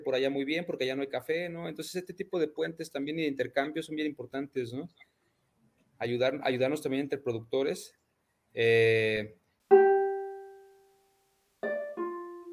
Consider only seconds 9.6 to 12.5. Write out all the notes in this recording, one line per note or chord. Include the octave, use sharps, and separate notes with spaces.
G4
D5
F4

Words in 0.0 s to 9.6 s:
por allá muy bien porque allá no hay café, ¿no? Entonces, este tipo de puentes también y de intercambios son bien importantes, ¿no? Ayudar, ayudarnos también entre productores. Eh,